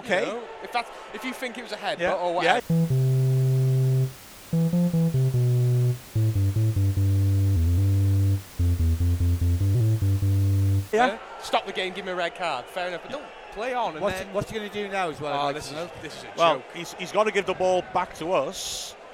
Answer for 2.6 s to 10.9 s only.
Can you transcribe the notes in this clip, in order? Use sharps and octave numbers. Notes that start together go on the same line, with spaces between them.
E3
C3
E3
F3
E3
C3
B2
A2
G2
A2
G2
G2
E2
F2
G2
F2
E2
F2
F2
F2
G2
B2
A2
G2
G2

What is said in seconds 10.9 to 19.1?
yeah. stop the game, give me a red card. Fair enough, but don't play on and What's, then. he, what's he going to do now as well? Oh, like this is this is a Well, joke. he's, he's got to give the ball back to us,